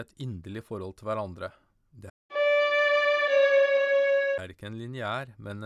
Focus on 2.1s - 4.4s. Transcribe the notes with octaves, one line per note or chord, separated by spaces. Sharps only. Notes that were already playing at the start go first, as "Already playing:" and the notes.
D5
C#5
C#5